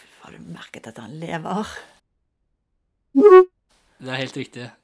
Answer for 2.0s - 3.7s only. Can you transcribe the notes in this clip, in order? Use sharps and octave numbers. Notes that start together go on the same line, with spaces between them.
C#4
G#4
F#4